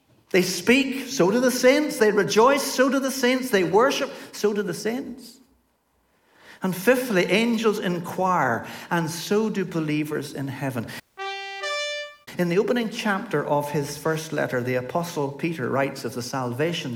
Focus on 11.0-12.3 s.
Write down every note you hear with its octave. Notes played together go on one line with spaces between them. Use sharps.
G4
D5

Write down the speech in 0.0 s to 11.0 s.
They speak, so do the saints. They rejoice, so do the saints. They worship, so do the saints. And fifthly, angels inquire, and so do believers in heaven.